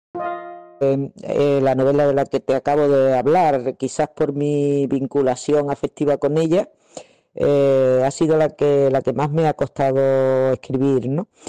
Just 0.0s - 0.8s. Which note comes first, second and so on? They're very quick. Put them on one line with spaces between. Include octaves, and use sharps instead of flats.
F4 D#5 F5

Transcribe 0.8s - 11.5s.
eh, la novela de la que te acabo de hablar, quizás por mi vinculación afectiva con ella, eh, ha sido la que, la que más me ha costado escribir, ¿no?